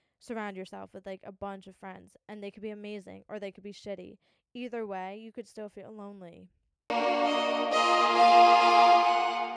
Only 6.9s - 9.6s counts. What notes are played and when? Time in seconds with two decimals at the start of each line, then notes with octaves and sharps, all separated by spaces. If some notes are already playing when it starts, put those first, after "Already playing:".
Already playing: A#3 D4 F#4
7.26 D#5
7.70 A#3 F4 G#4 D#5
8.14 F5
8.59 F5
9.03 F#5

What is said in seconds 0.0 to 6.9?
surround yourself with like a bunch of friends and they could be amazing or they could be shitty. Either way, you could still feel lonely